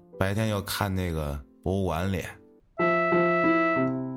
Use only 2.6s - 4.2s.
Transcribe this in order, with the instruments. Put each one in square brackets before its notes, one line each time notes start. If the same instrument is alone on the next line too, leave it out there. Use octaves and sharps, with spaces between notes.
[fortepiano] F3 [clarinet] E5
[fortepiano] F3
E4
C3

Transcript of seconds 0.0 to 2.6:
白天又看那个博物馆里，